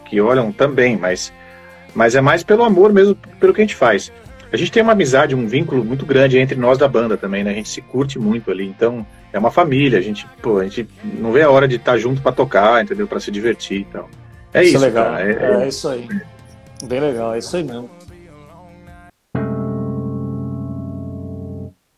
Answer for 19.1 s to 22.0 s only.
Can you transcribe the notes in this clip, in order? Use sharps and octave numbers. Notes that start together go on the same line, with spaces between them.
C2 F#2 C3 G#3 A3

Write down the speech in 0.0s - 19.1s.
que olham também, mas, mas é mais pelo amor mesmo, pelo que a gente faz. A gente tem uma amizade, um vínculo muito grande entre nós da banda também, né? A gente se curte muito ali, então é uma família, a gente, pô, a gente não vê a hora de estar junto para tocar, entendeu? Para se divertir e tal. É isso, isso é legal. É, é, é, isso aí. Bem legal, é isso aí mesmo.